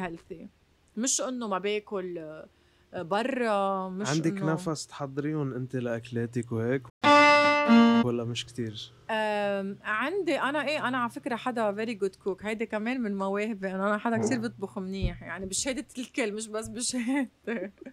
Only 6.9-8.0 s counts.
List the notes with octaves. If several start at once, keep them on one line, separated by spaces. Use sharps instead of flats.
D4
A#3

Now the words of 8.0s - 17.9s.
ولا مش كتير؟ عندي أنا إيه أنا على فكرة حدا very good cook هيدي كمان من مواهبي. انه أنا حدا كثير بطبخ منيح. يعني بشهاده الكل مش بس بشهادتي